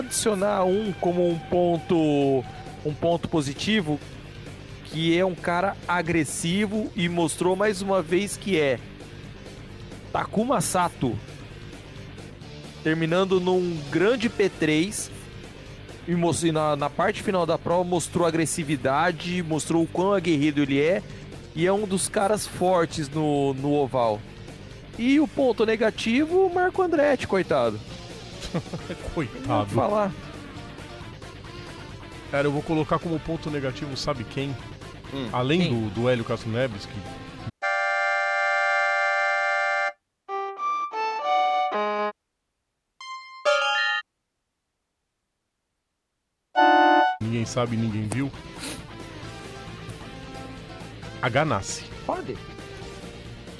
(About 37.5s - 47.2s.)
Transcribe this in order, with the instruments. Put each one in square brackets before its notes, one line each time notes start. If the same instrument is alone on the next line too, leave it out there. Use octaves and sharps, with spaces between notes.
[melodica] D5 F5 G5
[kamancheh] G4
D6
A4 A5
D5 F#5
G#3
[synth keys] C6
[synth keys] C#5 D5 G#5 [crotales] D#6 F6 G7
[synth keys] G#5 [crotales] F7 G7
[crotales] A6 A#6
[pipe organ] D4 D#4 F4 [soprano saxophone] F#5 [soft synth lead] A5